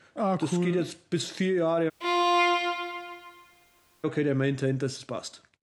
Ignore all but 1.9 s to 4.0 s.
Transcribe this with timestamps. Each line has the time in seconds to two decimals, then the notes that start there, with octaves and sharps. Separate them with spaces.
2.02 F4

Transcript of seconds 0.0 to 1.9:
Ah, das cool. geht jetzt bis vier Jahre.